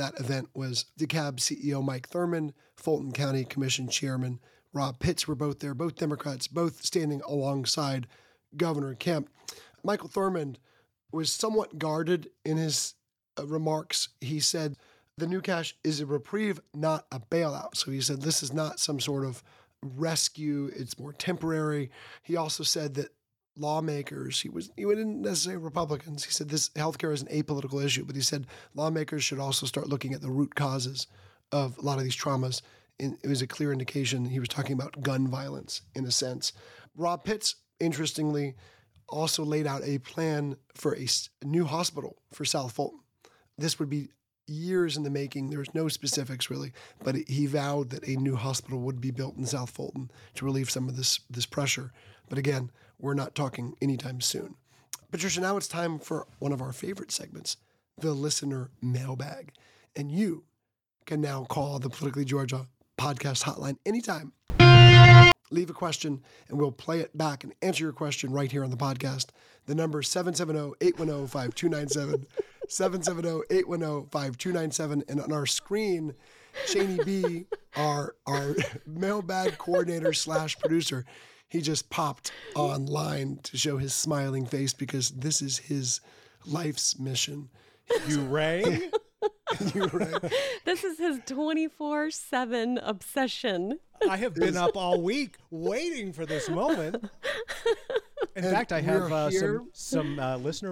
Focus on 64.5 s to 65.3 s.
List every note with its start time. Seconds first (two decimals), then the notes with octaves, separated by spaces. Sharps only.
64.60 C3 F4
64.76 B2
64.93 B2
65.08 B2